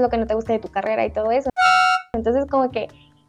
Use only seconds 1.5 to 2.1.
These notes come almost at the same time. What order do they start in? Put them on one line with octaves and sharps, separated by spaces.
F#5 F6 E6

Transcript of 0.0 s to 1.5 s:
es lo que no te gusta de tu carrera y todo eso.